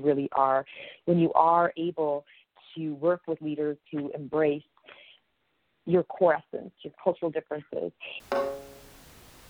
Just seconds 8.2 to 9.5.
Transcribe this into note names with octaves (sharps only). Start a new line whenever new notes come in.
C#3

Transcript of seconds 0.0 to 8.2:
really are, when you are able to work with leaders to embrace your core essence, your cultural differences,